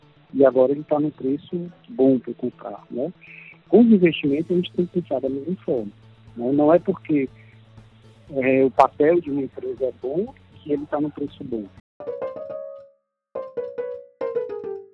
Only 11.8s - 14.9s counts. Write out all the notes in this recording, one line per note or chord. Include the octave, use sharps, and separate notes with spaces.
D5
B4 C#5
C5 D5
C#5 D#5
C#5 D#5
C5 D5
B4 C#5
B4 C#5
A#4 C5
A4 B4
G#4 A#4
G4 A4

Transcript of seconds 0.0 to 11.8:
e agora ele está no preço bom para comprar. Né? Com os investimentos, a gente tem que pensar da mesma forma. Né? Não é porque é, o papel de uma empresa é bom que ele está no preço bom.